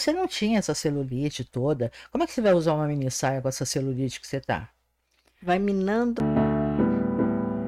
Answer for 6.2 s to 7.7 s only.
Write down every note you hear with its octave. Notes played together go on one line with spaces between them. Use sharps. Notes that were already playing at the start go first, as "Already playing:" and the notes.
Already playing: D2 D3 A3
D2 D3 A3
A2 G3 B3
A2 G3 B3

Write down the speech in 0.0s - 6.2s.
você não tinha essa celulite toda. Como é que você vai usar uma mini saia com essa celulite que você tá? Vai minando